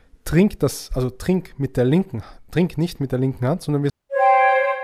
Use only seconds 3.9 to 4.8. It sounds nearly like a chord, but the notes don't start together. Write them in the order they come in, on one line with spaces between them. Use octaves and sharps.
C#5 C5 G5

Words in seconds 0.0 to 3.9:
trink das, also trink mit der linken, trink nicht mit der linken Hand, sondern wir